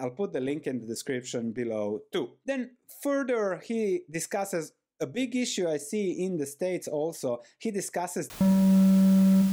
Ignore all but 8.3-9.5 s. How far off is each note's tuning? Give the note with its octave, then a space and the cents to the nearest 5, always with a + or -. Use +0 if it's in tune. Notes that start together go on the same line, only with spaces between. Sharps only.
G3 -40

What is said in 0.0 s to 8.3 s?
I'll put the link in the description below too. Then further, he discusses a big issue I see in the States also, he discusses